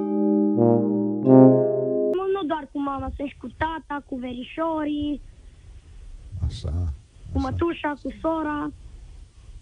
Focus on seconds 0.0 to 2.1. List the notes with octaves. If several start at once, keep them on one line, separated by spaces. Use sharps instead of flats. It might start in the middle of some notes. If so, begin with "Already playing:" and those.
Already playing: G#3 D#4 G4 D5
A#2
C3 C4 F4 G#4 D#5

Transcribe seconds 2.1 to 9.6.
mult nu doar cu mama, sunt și cu tata, cu verișorii. Așa. Cu mătușa, cu sora.